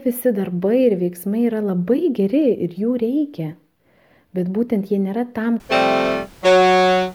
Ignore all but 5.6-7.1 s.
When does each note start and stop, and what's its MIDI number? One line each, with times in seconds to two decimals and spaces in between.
5.70 6.19 48
5.70 6.19 53
5.70 6.19 55
5.70 6.19 57
5.70 6.19 60
6.43 7.03 54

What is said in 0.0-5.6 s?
visi darbai ir veiksmai yra labai geri ir jų reikia. Bet būtent jie nėra tam,